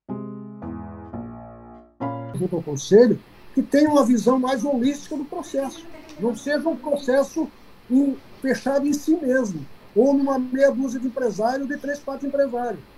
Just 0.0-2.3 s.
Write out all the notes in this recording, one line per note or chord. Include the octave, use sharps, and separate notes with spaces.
C3 G#3
E2 G#2
A#1
A#2 C#4 F5 B5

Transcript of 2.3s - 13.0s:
junto ao Conselho, que tenha uma visão mais holística do processo. Não seja um processo em, fechado em si mesmo, ou numa meia dúzia de empresários, de três, quatro empresários.